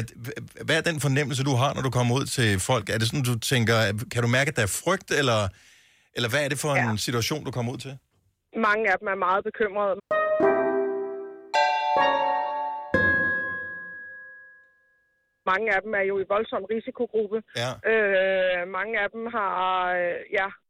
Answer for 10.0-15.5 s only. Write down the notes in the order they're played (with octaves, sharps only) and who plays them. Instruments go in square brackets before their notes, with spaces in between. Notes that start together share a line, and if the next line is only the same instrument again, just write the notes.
[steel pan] D#5
E4 G4
[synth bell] D5 F#5 A5
[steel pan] C#5 A#5
[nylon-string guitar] C5 [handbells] G#6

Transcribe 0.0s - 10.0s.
At, hvad er den fornemmelse, du har, når du kommer ud til folk? Er det sådan, du tænker, kan du mærke, at der er frygt, eller, eller hvad er det for en Ja. situation, du kommer ud til? Mange af dem er meget bekymrede.